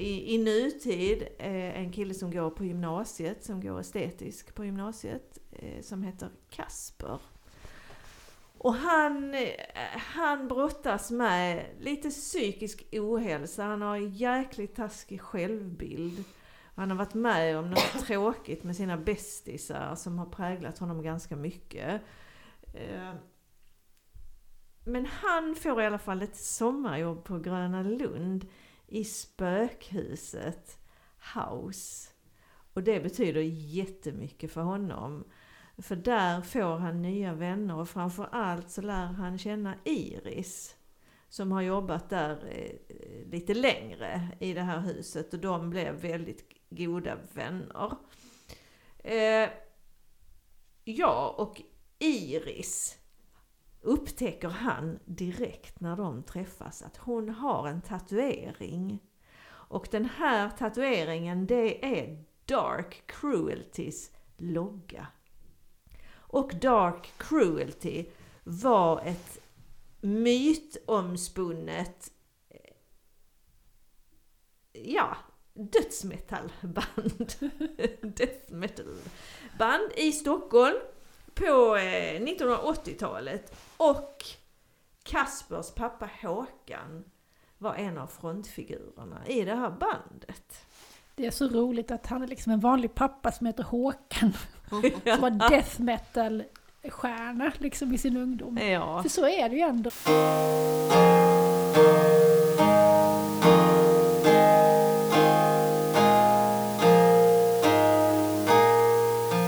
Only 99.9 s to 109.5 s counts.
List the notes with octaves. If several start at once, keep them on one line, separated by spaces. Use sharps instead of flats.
D#3 C4 F4
F2 F3 A#3 F4 G#4
F2 C3 D#3 A#3
G#2 G#3 D#4
F2 D#3 A#3 F4 G#4
D#3 G#3 C4 G#4
D#3 C4 F4 G#4
A#2 G#3 F4 G#4
F3 A#3 F4 G#4
G#2 G#3 F4 G#4
A#2 A#3 G#4
F3